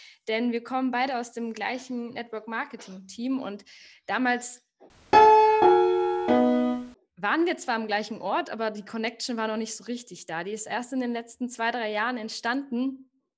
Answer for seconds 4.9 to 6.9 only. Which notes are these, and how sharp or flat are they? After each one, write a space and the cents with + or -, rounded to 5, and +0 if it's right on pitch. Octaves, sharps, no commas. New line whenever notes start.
A4 -30 F5 +0 G#5 +30
F#4 -35 A4 +45 G#5 +0
B3 +0 D#4 +0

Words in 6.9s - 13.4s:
waren wir zwar am gleichen Ort, aber die Connection war noch nicht so richtig da. Die ist erst in den letzten zwei, drei Jahren entstanden.